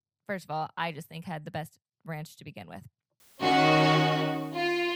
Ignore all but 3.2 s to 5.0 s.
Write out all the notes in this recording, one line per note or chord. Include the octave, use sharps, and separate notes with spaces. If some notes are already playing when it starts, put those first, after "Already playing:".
D#3 C#4 F#4
F4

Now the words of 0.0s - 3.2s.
First of all, I just think had the best ranch to begin with.